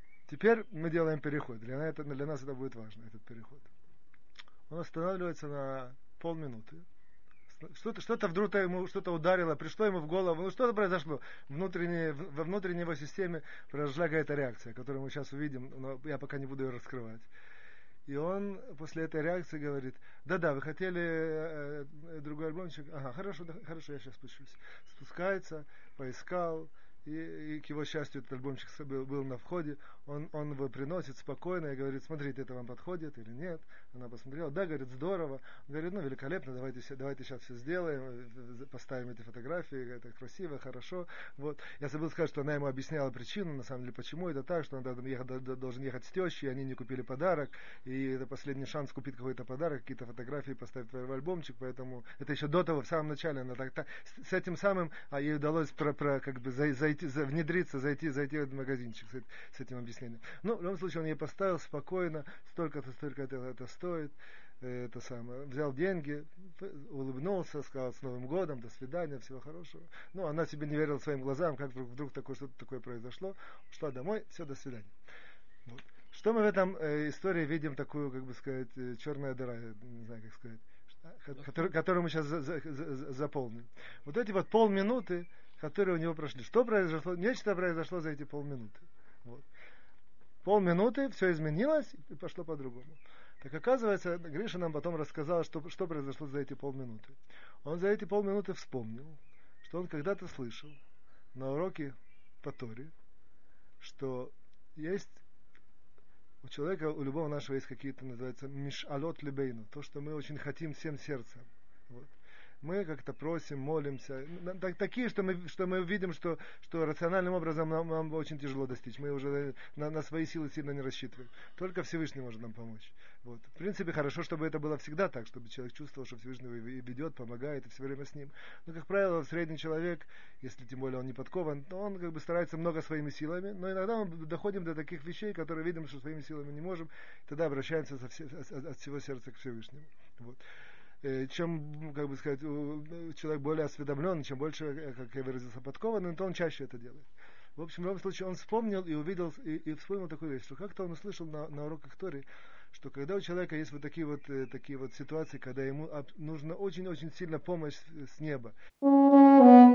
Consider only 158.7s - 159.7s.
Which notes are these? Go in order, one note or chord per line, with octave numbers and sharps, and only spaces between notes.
C#4
C#4
B3